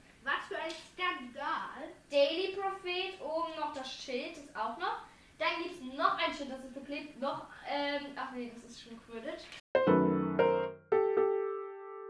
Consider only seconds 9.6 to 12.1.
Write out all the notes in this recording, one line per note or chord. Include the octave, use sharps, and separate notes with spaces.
C5
F#2 D#3 F#3 A3 A4 B4
A#4 C5
G4 A4
G4 A4